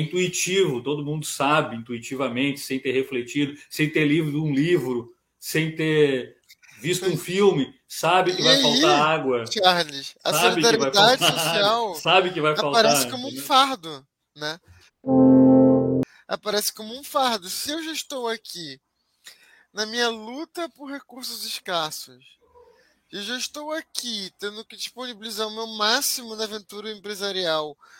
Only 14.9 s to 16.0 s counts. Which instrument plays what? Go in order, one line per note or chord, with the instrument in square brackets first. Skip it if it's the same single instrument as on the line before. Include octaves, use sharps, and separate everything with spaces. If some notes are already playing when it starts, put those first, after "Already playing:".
[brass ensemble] F2 C3 D#3 A3 C4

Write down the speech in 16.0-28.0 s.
aparece como um fardo. Se eu já estou aqui na minha luta por recursos escassos, eu já estou aqui tendo que disponibilizar o meu máximo na aventura empresarial,